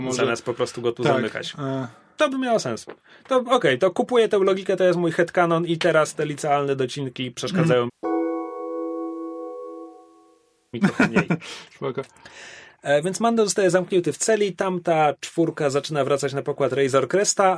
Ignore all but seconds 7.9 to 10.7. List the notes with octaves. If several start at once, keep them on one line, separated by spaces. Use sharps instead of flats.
E4 G#4 A#4 B4 F#5 C#6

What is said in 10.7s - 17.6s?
mi trochę mniej. E, więc Mando zostaje zamknięty w celi, tamta czwórka zaczyna wracać na pokład Razor Cresta,